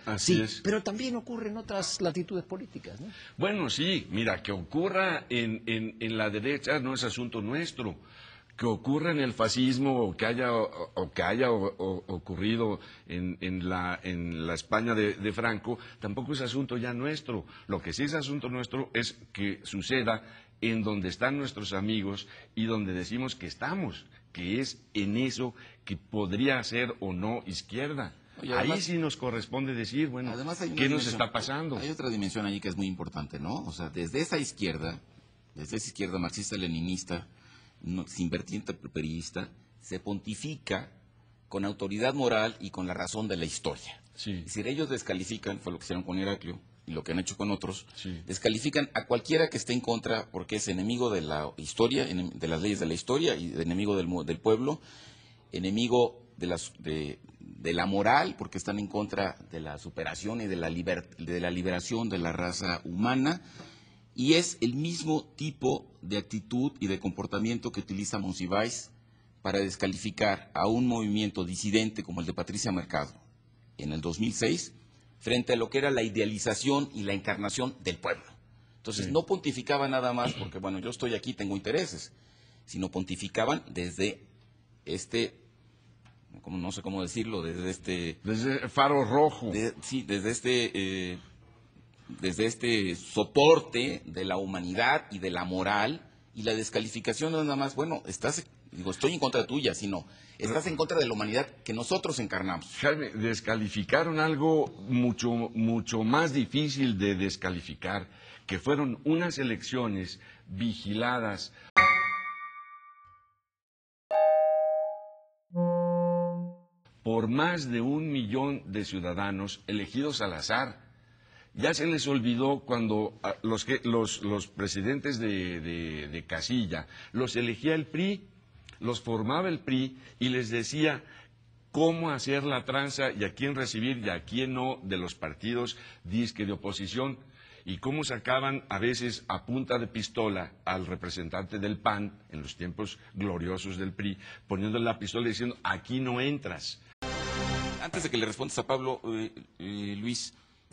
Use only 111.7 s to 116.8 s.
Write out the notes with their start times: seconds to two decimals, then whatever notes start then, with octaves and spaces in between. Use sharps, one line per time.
111.77 D6 A#6 C7 C#7
114.11 D#5 G5 G#5
115.53 F3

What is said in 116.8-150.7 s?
por más de un millón de ciudadanos elegidos al azar. Ya se les olvidó cuando ah, los, los, los presidentes de, de- de casilla los elegía el PRI, los formaba el PRI y les decía cómo hacer la tranza y a quién recibir y a quién no de los partidos disque de oposición y cómo sacaban a veces a punta de pistola al representante del PAN en los tiempos gloriosos del PRI, poniéndole la pistola y diciendo aquí no entras. Antes de que le respondas a Pablo, eh, eh, Luis.